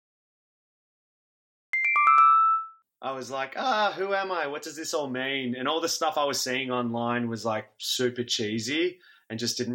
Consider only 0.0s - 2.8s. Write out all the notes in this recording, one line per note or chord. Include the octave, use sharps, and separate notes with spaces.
C7
D7
D6
E6
E6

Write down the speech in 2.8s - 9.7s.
I was like, ah, who am I? What does this all mean? And all the stuff I was seeing online was like super cheesy and just didn't